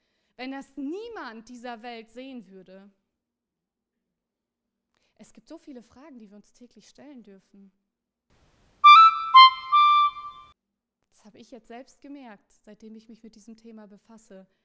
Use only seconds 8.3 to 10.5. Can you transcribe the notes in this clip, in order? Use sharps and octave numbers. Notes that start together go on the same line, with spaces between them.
D6
E6
C6
D6